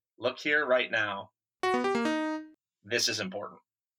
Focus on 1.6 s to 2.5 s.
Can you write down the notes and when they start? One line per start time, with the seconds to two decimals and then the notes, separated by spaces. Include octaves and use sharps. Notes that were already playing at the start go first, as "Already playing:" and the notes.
1.63 F#4
1.74 B3
1.84 G4
1.95 A#3
2.05 D#4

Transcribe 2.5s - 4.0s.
This is important."